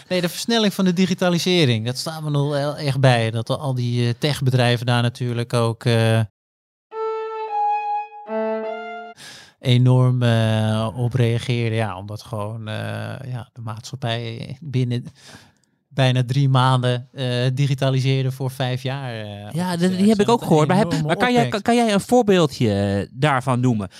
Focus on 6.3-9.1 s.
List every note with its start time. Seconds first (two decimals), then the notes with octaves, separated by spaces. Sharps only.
6.93 A4
7.50 G#5
8.28 A3
8.66 F5